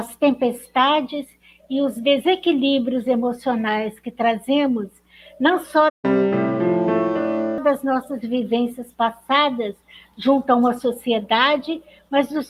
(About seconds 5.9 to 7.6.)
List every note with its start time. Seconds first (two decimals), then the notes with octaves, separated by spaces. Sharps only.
6.04 C3 G3
6.32 A2 C3
6.60 F3
6.88 A3
7.15 D4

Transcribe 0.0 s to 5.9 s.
as tempestades e os desequilíbrios emocionais que trazemos, não só